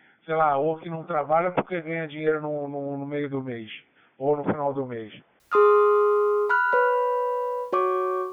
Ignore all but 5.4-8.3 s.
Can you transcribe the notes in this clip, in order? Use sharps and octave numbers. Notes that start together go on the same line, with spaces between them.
G#4 C6 D#6 F6
B5 F6 F#6
B4 C#5 B5
F#4 C#5 C#6 D6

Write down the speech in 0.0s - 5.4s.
sei lá, ou que não trabalha porque ganha dinheiro no, no, no meio do mês, ou no final do mês.